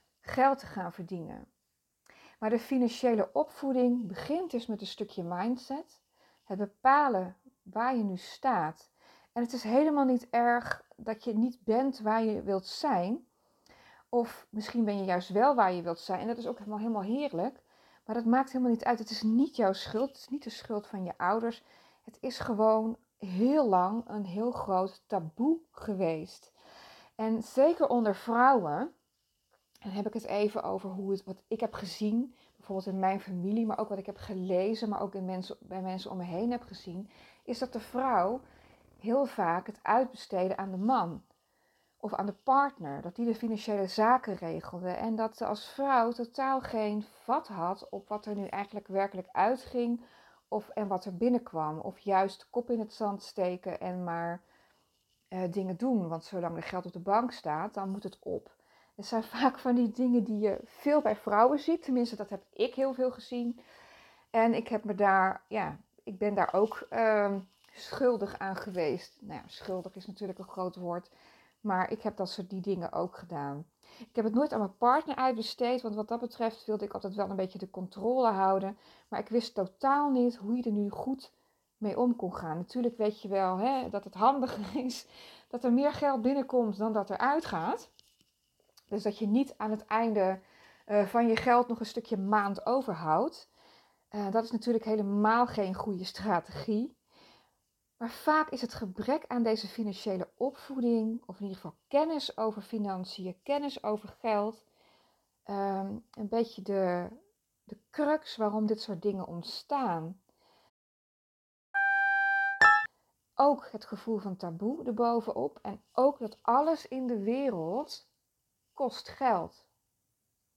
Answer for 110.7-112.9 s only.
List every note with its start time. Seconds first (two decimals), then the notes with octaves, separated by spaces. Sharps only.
111.75 G5
112.62 G#5 E6 G#6 A6